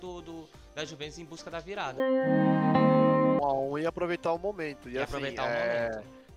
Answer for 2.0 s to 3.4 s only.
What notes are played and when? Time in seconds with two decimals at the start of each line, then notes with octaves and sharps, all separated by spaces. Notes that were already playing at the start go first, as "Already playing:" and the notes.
Already playing: C4
2.24 D#3 G3 A#3 D#4
2.75 C4